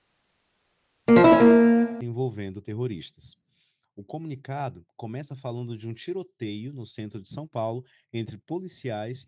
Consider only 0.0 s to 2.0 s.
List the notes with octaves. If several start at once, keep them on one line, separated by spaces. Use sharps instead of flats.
A#3
F3
E4
C#4
A#3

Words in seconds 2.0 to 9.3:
envolvendo terroristas. O comunicado começa falando de um tiroteio no centro de São Paulo entre policiais